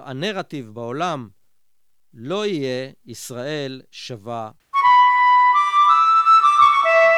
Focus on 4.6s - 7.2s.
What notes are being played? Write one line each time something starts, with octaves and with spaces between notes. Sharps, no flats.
C#6
B5
D6
E6
E6
D6
C#6
C#6
E5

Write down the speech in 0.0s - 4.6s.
הנרטיב בעולם לא יהיה ישראל שווה